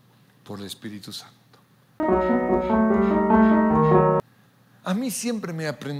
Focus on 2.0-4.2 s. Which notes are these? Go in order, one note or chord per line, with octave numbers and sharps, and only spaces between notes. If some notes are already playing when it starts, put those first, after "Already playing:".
Already playing: D#4
F#3
B3
F#3
A3
G3
D#4
A3
D#4
D#3
F#3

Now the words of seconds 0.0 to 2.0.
por el Espíritu Santo.